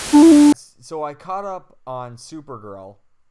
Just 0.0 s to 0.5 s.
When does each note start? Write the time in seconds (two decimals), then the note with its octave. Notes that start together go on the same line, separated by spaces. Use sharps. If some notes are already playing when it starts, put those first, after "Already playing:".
0.13 D4
0.22 E4
0.32 D4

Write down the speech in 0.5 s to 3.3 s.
So I caught up on Supergirl